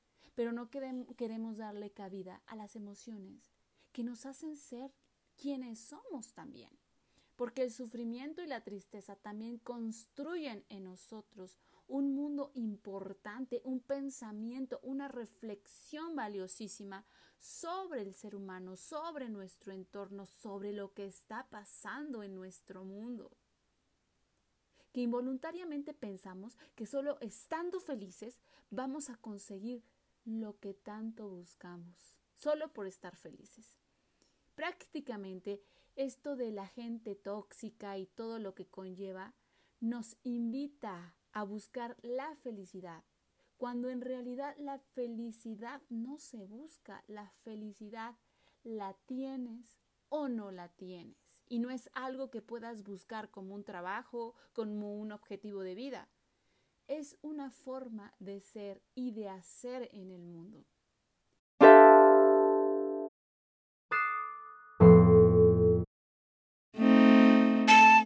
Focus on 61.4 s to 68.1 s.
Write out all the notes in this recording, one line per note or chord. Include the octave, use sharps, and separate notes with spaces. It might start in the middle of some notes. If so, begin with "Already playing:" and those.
D4 F4 G4 A4 B4 E5
D6 D#6 F#6 A6 C7 E7
F2 A2 F3 B3 C6
A3 C4 D#4
A5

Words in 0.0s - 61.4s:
pero no queremos darle cabida a las emociones que nos hacen ser quienes somos también porque el sufrimiento y la tristeza también construyen en nosotros un mundo importante, un pensamiento, una reflexión valiosísima sobre el ser humano, sobre nuestro entorno, sobre lo que está pasando en nuestro mundo. Que involuntariamente pensamos que solo estando felices vamos a conseguir lo que tanto buscamos, solo por estar felices. Prácticamente esto de la gente tóxica y todo lo que conlleva nos invita a buscar la felicidad, cuando en realidad la felicidad no se busca, la felicidad la tienes o no la tienes. Y no es algo que puedas buscar como un trabajo, como un objetivo de vida. Es una forma de ser y de hacer en el mundo